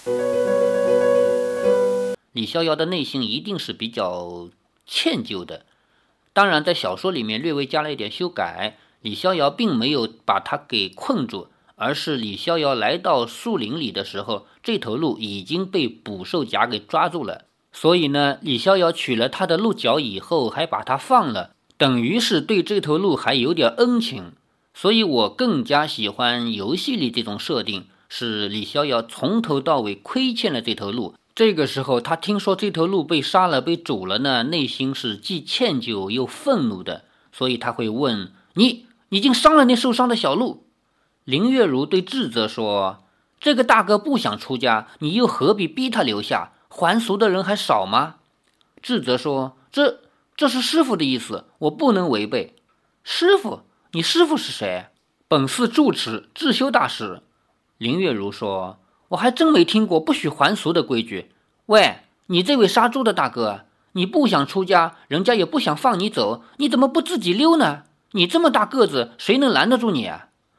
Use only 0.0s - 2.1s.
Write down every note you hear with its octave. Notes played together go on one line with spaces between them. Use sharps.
B2 B4
C#5
B4
G3 C#5
B4
C#5
B2 B4
C#5
B4
B2
C#5
G3 B4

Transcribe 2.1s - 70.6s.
李逍遥的内心一定是比较歉疚的。当然，在小说里面略微加了一点修改，李逍遥并没有把他给困住，而是李逍遥来到树林里的时候，这头鹿已经被捕兽夹给抓住了。所以呢，李逍遥取了他的鹿角以后，还把它放了，等于是对这头鹿还有点恩情。所以我更加喜欢游戏里这种设定，是李逍遥从头到尾亏欠了这头鹿。这个时候，他听说这头鹿被杀了、被煮了呢，内心是既歉疚又愤怒的。所以他会问你：“你竟伤了那受伤的小鹿？”林月如对智则说：“这个大哥不想出家，你又何必逼他留下？还俗的人还少吗？”智则说：“这这是师傅的意思，我不能违背。”师傅。你师傅是谁？本寺住持智修大师。林月如说：“我还真没听过不许还俗的规矩。喂，你这位杀猪的大哥，你不想出家，人家也不想放你走，你怎么不自己溜呢？你这么大个子，谁能拦得住你啊？”